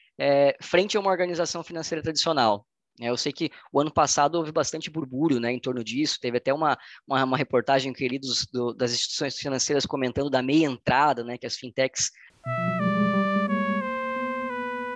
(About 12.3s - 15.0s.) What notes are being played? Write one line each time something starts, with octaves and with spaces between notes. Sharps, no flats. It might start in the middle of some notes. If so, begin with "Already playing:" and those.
B2 E5
F3
F#3
G#3 D5
G3
G#3
G3
G3
G#3
A#3 C#5
C5
B3
B4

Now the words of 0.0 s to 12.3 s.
é, frente a uma organização financeira tradicional. É, eu sei que o ano passado houve bastante burbúrio né, em torno disso, teve até uma, uma, uma reportagem, queridos, do, das instituições financeiras comentando da meia entrada né, que as fintechs